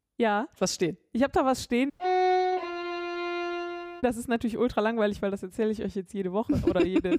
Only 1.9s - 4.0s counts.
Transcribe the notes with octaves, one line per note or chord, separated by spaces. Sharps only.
F#4
F4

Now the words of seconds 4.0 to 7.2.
Das ist natürlich ultra langweilig, weil das erzähle ich euch jetzt jede Woche oder jede